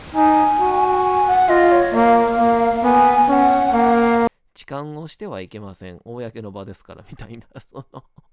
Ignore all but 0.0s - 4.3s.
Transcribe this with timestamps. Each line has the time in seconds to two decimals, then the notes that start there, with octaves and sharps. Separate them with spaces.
0.15 D#4 G#5
0.60 F#4
1.05 G#5
1.28 F#5
1.49 F4 D#5
1.72 C#5
1.94 A#3 F5
2.39 A#3
2.84 B3 G#5
3.29 C#4 F#5 G#5
3.74 A#3 F5
3.82 F#5
3.93 F5